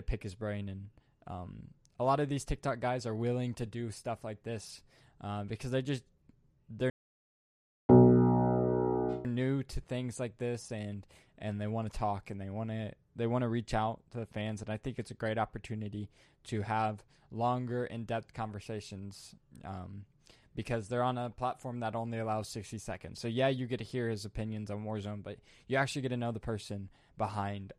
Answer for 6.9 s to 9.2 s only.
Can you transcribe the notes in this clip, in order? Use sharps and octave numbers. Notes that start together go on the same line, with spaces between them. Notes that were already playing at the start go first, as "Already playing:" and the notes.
B1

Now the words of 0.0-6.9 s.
to pick his brain. And um, a lot of these TikTok guys are willing to do stuff like this uh, because they just they're